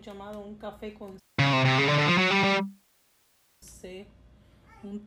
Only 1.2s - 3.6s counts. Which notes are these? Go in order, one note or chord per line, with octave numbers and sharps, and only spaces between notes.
C#3
C3
C3
C#3
D3
D3
F3
F#3
G3
G3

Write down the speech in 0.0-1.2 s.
llamado un café con